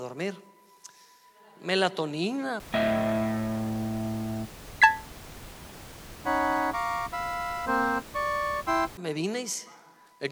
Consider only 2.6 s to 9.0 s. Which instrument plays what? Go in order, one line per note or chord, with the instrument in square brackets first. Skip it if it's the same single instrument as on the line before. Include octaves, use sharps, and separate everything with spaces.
[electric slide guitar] A2 D#5 E5
[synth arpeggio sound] A5 G#6 B6
[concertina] C#4 D#4 C#5 F#5 B5
F5 A#5 C#6 D6
F5 B5 E6
A#3 C4 C5
D5 C#6
E4 G5 C6 E6